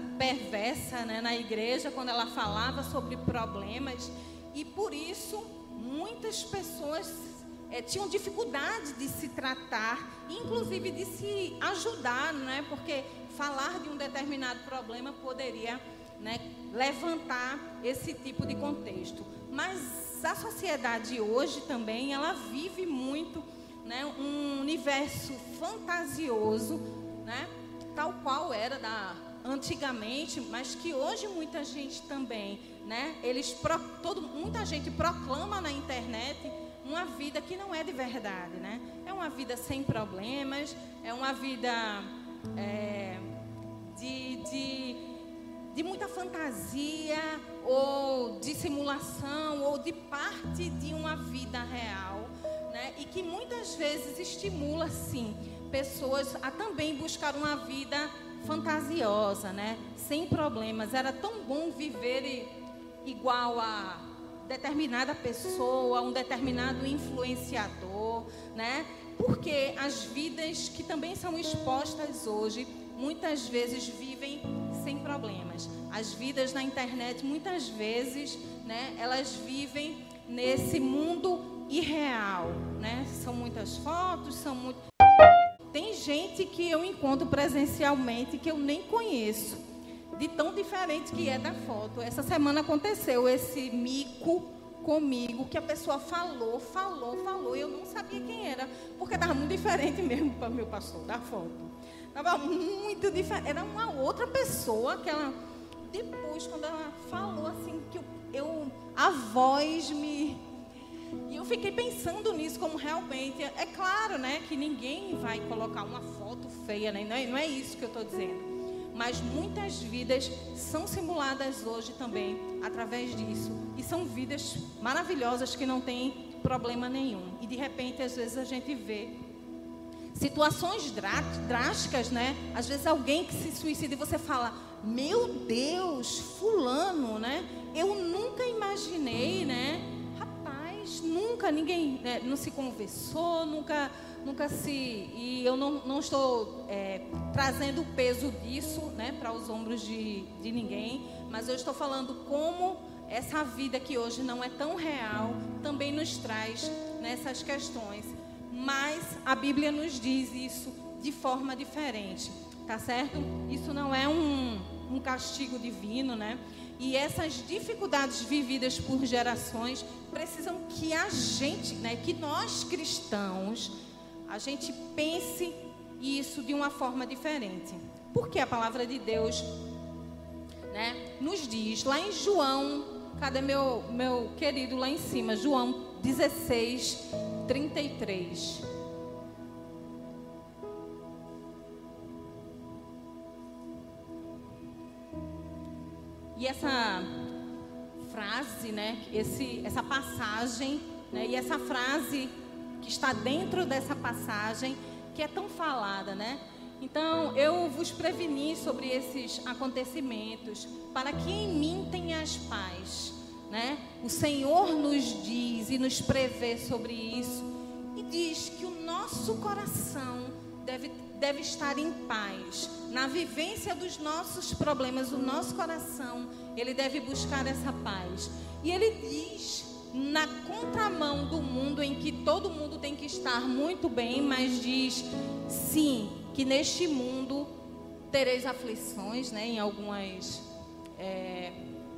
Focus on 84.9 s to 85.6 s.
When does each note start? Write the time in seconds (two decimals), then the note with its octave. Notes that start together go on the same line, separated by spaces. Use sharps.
85.00 G5
85.19 D#5
85.22 F5